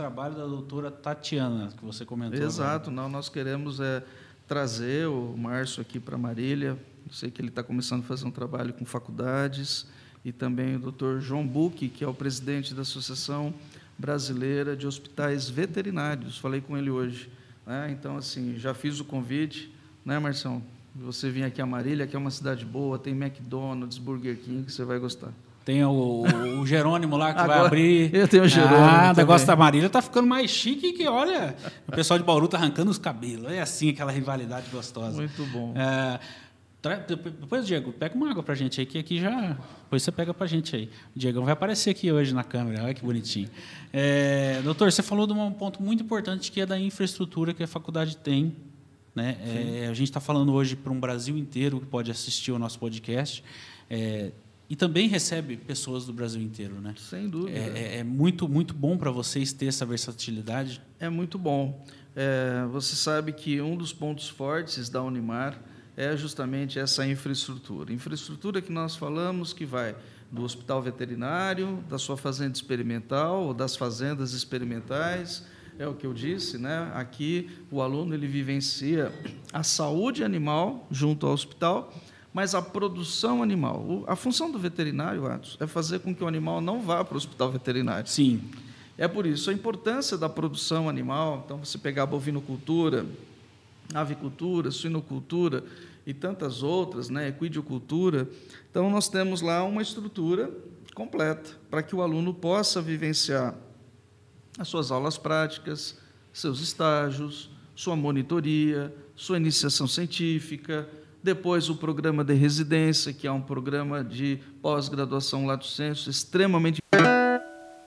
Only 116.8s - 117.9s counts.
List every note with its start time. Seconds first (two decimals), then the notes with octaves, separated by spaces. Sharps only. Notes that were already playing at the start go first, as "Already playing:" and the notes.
116.93 G3
116.99 E3
117.04 B3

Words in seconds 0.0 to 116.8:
trabalho da doutora Tatiana, que você comentou. Exato, não, nós queremos é, trazer o Márcio aqui para Marília. Eu sei que ele está começando a fazer um trabalho com faculdades, e também o doutor João Buque, que é o presidente da Associação Brasileira de Hospitais Veterinários. Falei com ele hoje. Né? Então, assim, já fiz o convite, né, Marção? Você vir aqui a Marília, que é uma cidade boa, tem McDonald's, Burger King, que você vai gostar. Tem o, o Jerônimo lá que Agora, vai abrir. Eu tenho o Jerônimo. Ah, o negócio da Marília tá ficando mais chique que, olha, o pessoal de Bauru tá arrancando os cabelos. É assim, aquela rivalidade gostosa. Muito bom. É, depois, Diego, pega uma água pra gente aí, que aqui já. Depois você pega pra gente aí. O Diego vai aparecer aqui hoje na câmera, olha que bonitinho. É, doutor, você falou de um ponto muito importante que é da infraestrutura que a faculdade tem. Né? É, a gente está falando hoje para um Brasil inteiro que pode assistir o nosso podcast. É, e também recebe pessoas do Brasil inteiro, né? Sem dúvida. É, é, é muito, muito bom para vocês ter essa versatilidade. É muito bom. É, você sabe que um dos pontos fortes da Unimar é justamente essa infraestrutura. Infraestrutura que nós falamos que vai do hospital veterinário, da sua fazenda experimental, ou das fazendas experimentais, é o que eu disse, né? Aqui o aluno ele vivencia a saúde animal junto ao hospital mas a produção animal. A função do veterinário, Atos, é fazer com que o animal não vá para o hospital veterinário. Sim. É por isso a importância da produção animal. Então, você pegar a bovinocultura, avicultura, suinocultura e tantas outras, né, equidiocultura. Então, nós temos lá uma estrutura completa para que o aluno possa vivenciar as suas aulas práticas, seus estágios, sua monitoria, sua iniciação científica, depois, o programa de residência, que é um programa de pós-graduação lato sensu, extremamente